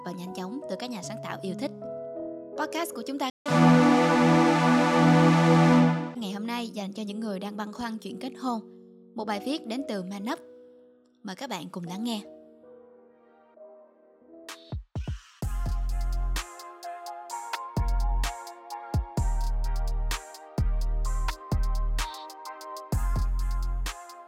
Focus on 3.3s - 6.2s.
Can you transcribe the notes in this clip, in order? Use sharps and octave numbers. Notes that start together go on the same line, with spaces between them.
E3 B3 D4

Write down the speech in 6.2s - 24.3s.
ngày hôm nay dành cho những người đang băn khoăn chuyện kết hôn. Một bài viết đến từ Manup. Mời các bạn cùng lắng nghe.